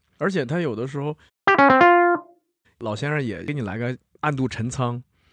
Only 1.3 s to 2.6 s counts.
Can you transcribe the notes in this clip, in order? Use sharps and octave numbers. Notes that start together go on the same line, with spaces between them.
G4
C#4
C4
F4